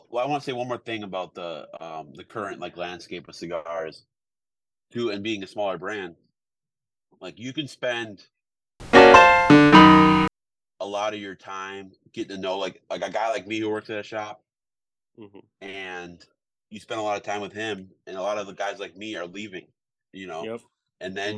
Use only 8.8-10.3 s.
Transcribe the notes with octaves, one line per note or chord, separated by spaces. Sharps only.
A#3 C#4 F#4 D5 A5
C5 F5 A5
D3
F#2 D#3 D#4 B5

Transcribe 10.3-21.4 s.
a lot of your time getting to know like like a guy like me who works at a shop, Mhm. and you spend a lot of time with him, and a lot of the guys like me are leaving, you know, yep, and then